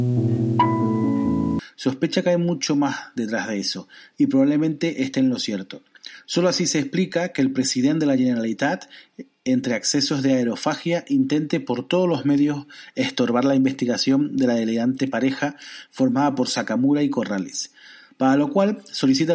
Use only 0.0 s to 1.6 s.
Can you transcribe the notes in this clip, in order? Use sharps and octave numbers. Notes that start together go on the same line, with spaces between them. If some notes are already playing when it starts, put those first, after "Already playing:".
Already playing: B2
A2
A2
E4 B5
A3
C#4
E2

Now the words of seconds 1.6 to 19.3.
sospecha que hay mucho más detrás de eso, y probablemente esté en lo cierto. Solo así se explica que el presidente de la Generalitat, entre accesos de aerofagia, intente por todos los medios estorbar la investigación de la elegante pareja formada por Sakamura y Corrales, para lo cual solicita